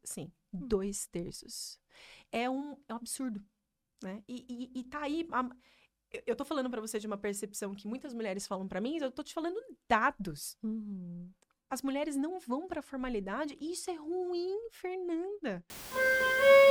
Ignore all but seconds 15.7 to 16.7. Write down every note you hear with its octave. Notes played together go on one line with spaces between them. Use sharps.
C5
C#5